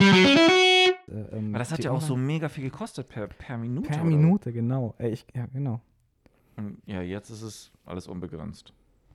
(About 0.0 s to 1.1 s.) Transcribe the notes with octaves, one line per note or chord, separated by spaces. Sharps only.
G3
F#3
C#4
E4
F#4